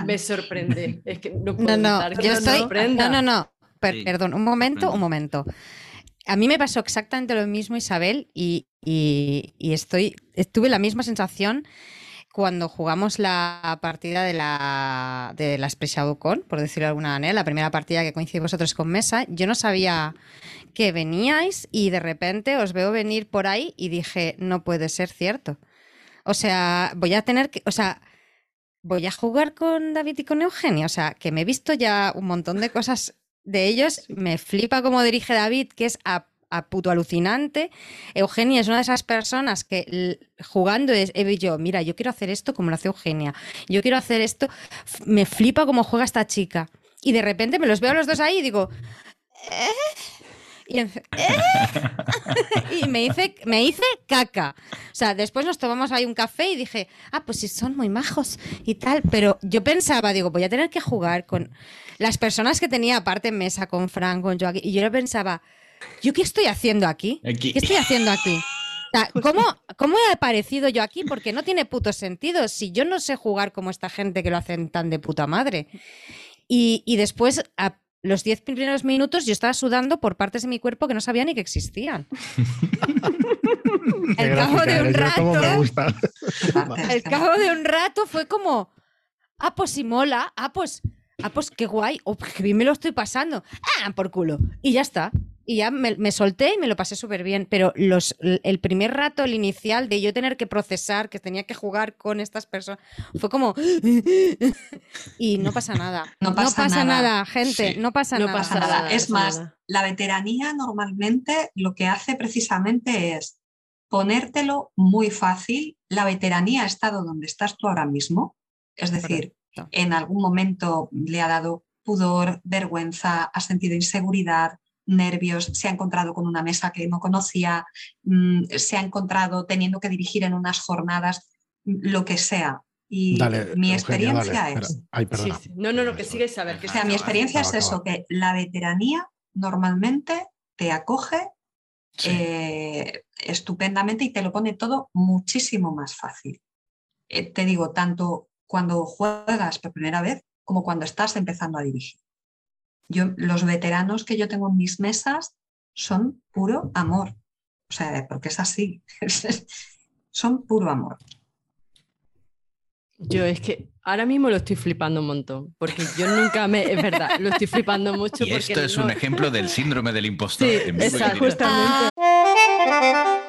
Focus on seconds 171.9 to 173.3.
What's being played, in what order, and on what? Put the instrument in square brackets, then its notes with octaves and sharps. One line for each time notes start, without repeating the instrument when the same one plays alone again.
[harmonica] F4
G4
A4
G4
F4
C4
D4
C4
D4
G4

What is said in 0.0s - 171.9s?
Me sorprende. Es que no puedo no, no, yo estoy... No, no, no. perdón, un momento, un momento. A mí me pasó exactamente lo mismo, Isabel, y, y, y estoy, tuve la misma sensación cuando jugamos la partida de la, de la Con, por decirlo de alguna manera, la primera partida que coincidimos vosotros con Mesa, yo no sabía que veníais y de repente os veo venir por ahí y dije, no puede ser cierto. O sea, voy a tener que, o sea, voy a jugar con David y con Eugenia, o sea, que me he visto ya un montón de cosas de ellos, me flipa cómo dirige David, que es a puto alucinante. Eugenia es una de esas personas que jugando es, he yo, mira, yo quiero hacer esto como lo hace Eugenia, yo quiero hacer esto, me flipa cómo juega esta chica. Y de repente me los veo a los dos ahí y digo, ¿eh? Y, ¿eh? y, me, hice, me hice caca. O sea, después nos tomamos ahí un café y dije, ah, pues sí, son muy majos y tal. Pero yo pensaba, digo, voy a tener que jugar con las personas que tenía aparte en mesa, con Frank, con Joaquín. Y yo pensaba, ¿yo qué estoy haciendo aquí? ¿Qué estoy haciendo aquí? ¿cómo, ¿Cómo he aparecido yo aquí? Porque no tiene puto sentido. Si yo no sé jugar como esta gente que lo hacen tan de puta madre. Y, después, a los diez primeros minutos, yo estaba sudando por partes de mi cuerpo que no sabía ni que existían. el cabo de un rato. el cabo de un rato fue como. Ah, pues si mola. Ah, pues. Ah, pues qué guay. Oh, qué bien me lo estoy pasando. Ah, por culo. Y ya está. Y ya me, solté y me lo pasé súper bien. Pero los, el primer rato, el inicial, de yo tener que procesar, que tenía que jugar con estas personas, fue como. y no pasa nada. No pasa, nada. gente. No pasa no nada. Pasa nada. Es más, la veteranía normalmente lo que hace precisamente es ponértelo muy fácil. La veteranía ha estado donde estás tú ahora mismo. Es decir, en algún momento le ha dado pudor, vergüenza, ha sentido inseguridad, nervios, se ha encontrado con una mesa que no conocía, mm, se ha encontrado teniendo que dirigir en unas jornadas, mm, lo que sea. Y mi experiencia es... No, no, no, que sigue saber. Que o sea, mi experiencia es eso, que la veteranía normalmente te acoge eh, estupendamente y te lo pone todo muchísimo más fácil. Eh, te digo, tanto cuando juegas por primera vez como cuando estás empezando a dirigir. Yo, los veteranos que yo tengo en mis mesas son puro amor. O sea, porque es así. son puro amor. Yo es que ahora mismo lo estoy flipando un montón, porque yo nunca me, es verdad, lo estoy flipando mucho. Y esto es un ejemplo del síndrome del impostor. Sí, exacto, justamente.